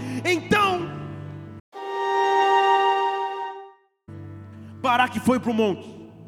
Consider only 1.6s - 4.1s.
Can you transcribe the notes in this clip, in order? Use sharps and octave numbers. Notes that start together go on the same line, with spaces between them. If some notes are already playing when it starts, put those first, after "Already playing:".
G4 A#5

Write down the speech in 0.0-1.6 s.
Então,